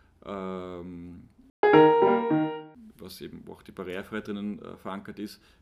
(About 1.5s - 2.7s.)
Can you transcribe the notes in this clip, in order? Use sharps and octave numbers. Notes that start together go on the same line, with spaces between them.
G#4
D#3 A#4
G3
A#3
D#3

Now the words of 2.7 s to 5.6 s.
was eben auch die Barrierefreiheit drinnen äh, verankert ist,